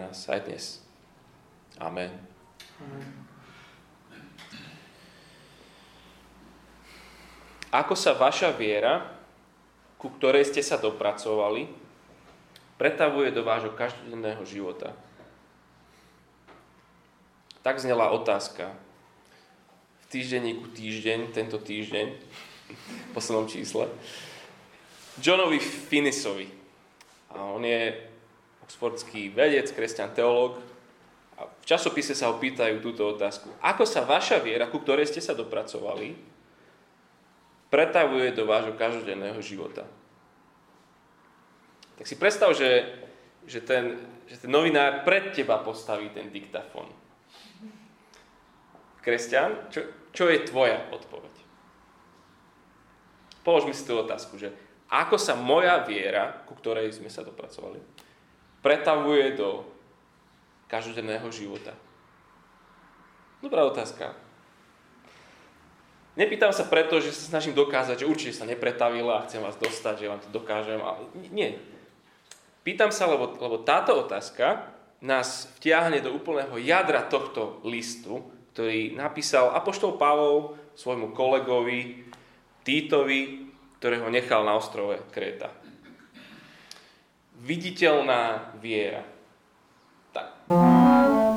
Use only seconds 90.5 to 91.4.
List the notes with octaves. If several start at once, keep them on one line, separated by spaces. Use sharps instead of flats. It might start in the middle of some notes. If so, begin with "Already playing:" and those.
Already playing: F3
B3
C#4
A3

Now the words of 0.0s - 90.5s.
nás aj dnes. Amen. Ako sa vaša viera, ku ktorej ste sa dopracovali, pretavuje do vášho každodenného života? Tak znela otázka v týždenníku týždeň, tento týždeň, v poslednom čísle, Johnovi Finisovi. A on je oxfordský vedec, kresťan teológ, časopise sa ho túto otázku. Ako sa vaša viera, ku ktorej ste sa dopracovali, pretavuje do vášho každodenného života. Tak si predstav, že, že, ten, že ten novinár pred teba postaví ten diktafón. Kresťan, čo, čo je tvoja odpoveď? Polož mi si tú otázku, že ako sa moja viera, ku ktorej sme sa dopracovali, pretavuje do každodenného života? Dobrá otázka. Nepýtam sa preto, že sa snažím dokázať, že určite sa nepretavila a chcem vás dostať, že vám to dokážem. Ale nie. Pýtam sa, lebo, lebo táto otázka nás vtiahne do úplného jadra tohto listu, ktorý napísal Apoštol Pavol svojmu kolegovi Týtovi, ktorého nechal na ostrove Kréta. Viditeľná viera. Tak